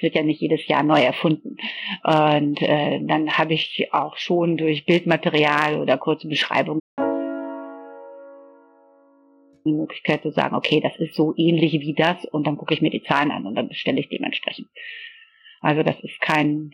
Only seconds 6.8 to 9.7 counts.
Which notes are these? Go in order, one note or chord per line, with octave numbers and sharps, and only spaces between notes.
C#4 E4 A#4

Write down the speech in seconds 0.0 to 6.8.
wird ja nicht jedes Jahr neu erfunden. Und äh, dann habe ich auch schon durch Bildmaterial oder kurze Beschreibungen